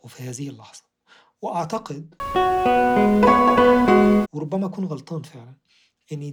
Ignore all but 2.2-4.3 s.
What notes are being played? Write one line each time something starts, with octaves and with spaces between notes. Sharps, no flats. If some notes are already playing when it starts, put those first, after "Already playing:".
Already playing: C#5
F#4
B3
G#3
B4
B3 C#5
C#5
B3 B4
G#3 F#4